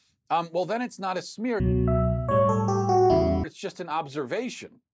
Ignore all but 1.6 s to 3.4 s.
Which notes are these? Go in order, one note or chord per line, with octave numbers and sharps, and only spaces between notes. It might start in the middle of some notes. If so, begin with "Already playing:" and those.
Already playing: C#2 B2 F#3
E5
A2 G3 C#5
A4
G4
F#4
E2 C#3 G3 E4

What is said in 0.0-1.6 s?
um, well, then it's not a smear.